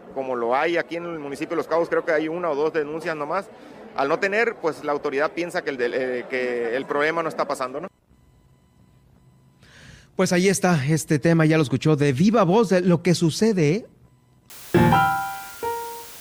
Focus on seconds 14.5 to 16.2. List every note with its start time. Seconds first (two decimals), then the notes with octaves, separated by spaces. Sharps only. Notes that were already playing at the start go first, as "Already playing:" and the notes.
14.74 D#2 A#2 F3
14.91 G5 B5 E6 F6
15.63 A#4